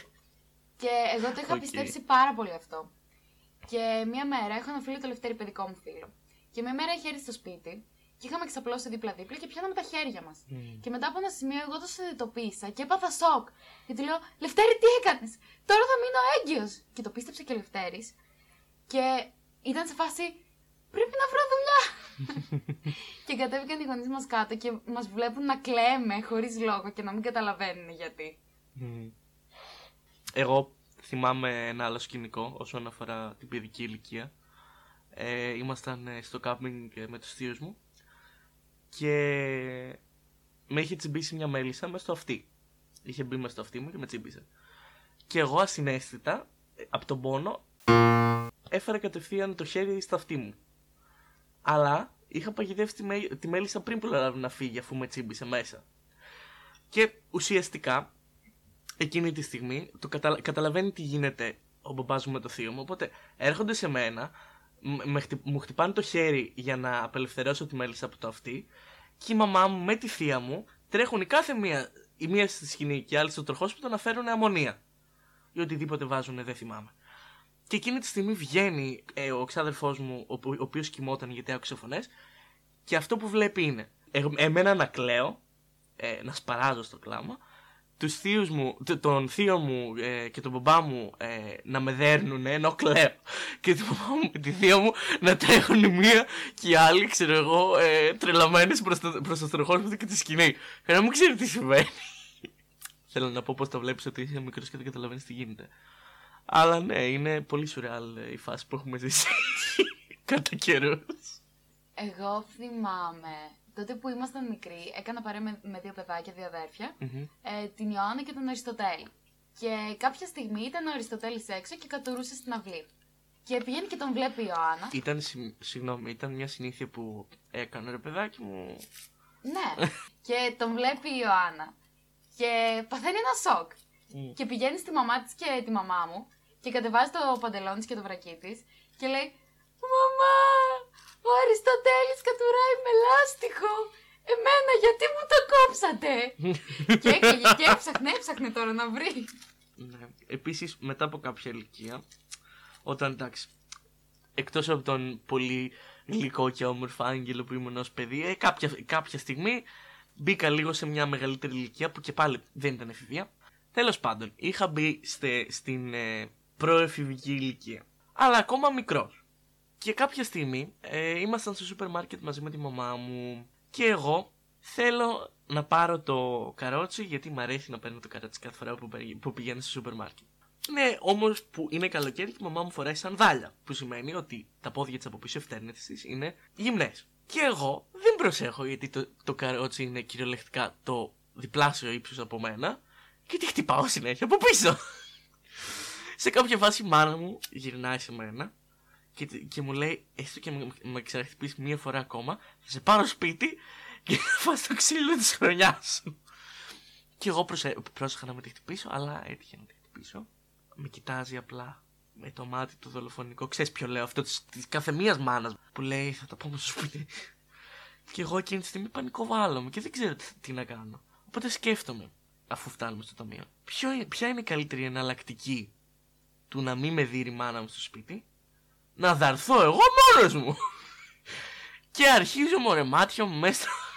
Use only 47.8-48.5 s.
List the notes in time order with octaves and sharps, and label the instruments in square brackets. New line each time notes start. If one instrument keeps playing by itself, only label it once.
[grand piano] A#2